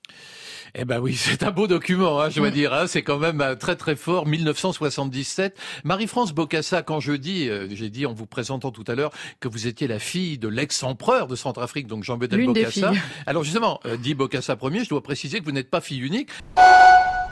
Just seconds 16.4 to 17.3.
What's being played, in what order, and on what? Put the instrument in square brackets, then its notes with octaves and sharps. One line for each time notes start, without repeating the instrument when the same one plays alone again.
[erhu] F#5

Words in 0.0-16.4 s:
Eh ben oui, c'est un beau document, hein, je dois dire. Hein, c'est quand même euh, très très fort. 1977. Marie-France Bocassa, quand je dis, euh, j'ai dit en vous présentant tout à l'heure que vous étiez la fille de l'ex-empereur de Centrafrique, donc Jean-Bedel Bocassa. Alors justement, euh, dit Bocassa premier, je dois préciser que vous n'êtes pas fille unique.